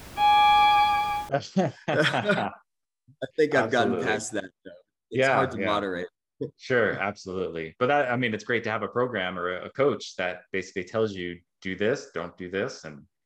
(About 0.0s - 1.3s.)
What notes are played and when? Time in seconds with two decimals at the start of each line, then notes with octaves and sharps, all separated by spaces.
0.18 G#5 D6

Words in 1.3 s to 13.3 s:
I think i've absolutely. gotten past that though. it's yeah, hard to yeah. moderate. Sure absolutely. But that i mean it's great to have a program or a coach that basically tells you do this don't do this and